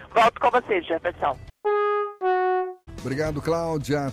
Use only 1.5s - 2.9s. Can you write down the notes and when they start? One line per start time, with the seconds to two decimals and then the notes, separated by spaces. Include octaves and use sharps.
1.65 G#4
2.23 F#4